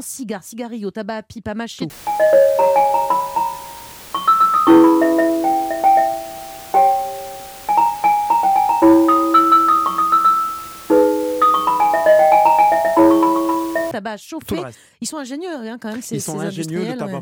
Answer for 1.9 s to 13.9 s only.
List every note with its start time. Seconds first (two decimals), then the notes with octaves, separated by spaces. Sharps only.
2.07 G#5
2.20 D#5
2.33 C#5
2.59 G4 C#5 A#5
2.76 G#5
2.94 A#5
3.10 B5
3.36 A#5
4.14 C#6
4.28 E6
4.40 E6
4.54 D#6
4.67 C#4 E4 G#4 B4 C#6
4.84 B5
5.02 E5
5.18 E5
5.44 G5
5.71 E5
5.84 G5
5.97 E5
6.74 G4 C#5 G5
7.69 G#5
7.77 A#5
8.04 G#5
8.30 A#5
8.43 G5
8.56 G#5
8.69 A#5
8.82 E4 G4 C#5 B5
9.08 D#6
9.34 E6
9.52 E6
9.68 D#6
9.86 C#6
9.98 D#6
10.12 E6
10.25 E6
10.90 D#4 G#4 B4
11.42 D#6
11.54 C#6
11.67 B5
11.80 G#5
11.94 E5
12.06 D#5
12.19 G5
12.32 G#5
12.45 A#5
12.59 G#5
12.72 E5
12.85 E5
12.97 E4 G#4 C#5 B5
13.11 C#6
13.23 B5
13.36 C#6
13.49 B5
13.76 E5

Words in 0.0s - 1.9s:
Cigares, cigarillos, tabac pipe, à mâcher, Tout.